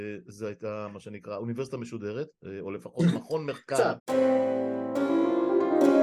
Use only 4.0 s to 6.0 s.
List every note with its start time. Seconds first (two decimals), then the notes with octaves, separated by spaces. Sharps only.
4.08 A2 E3 G3 B3 C4
4.95 F3 A#3 C#4 D4
5.09 E4
5.24 F4
5.39 F4
5.49 G4
5.60 F4
5.71 D#4
5.81 G#3 C4 C#4 D#4